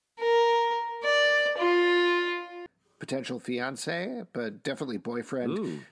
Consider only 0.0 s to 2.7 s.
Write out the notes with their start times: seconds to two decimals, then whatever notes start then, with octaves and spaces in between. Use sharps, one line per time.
0.20 A#4
1.04 D5
1.58 F4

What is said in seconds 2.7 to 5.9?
potential fiance, but definitely boyfriend Ooh.